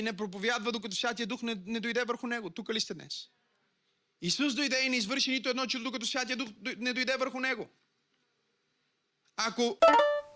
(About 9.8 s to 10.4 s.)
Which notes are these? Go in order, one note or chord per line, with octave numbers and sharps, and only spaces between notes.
E5
D4
A#4
D5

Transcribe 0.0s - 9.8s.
не проповядва, докато Святия Дух не, не дойде върху него. Тук ли сте днес? Исус дойде и не извърши нито едно чудо, докато Святия Дух не дойде върху него. Ако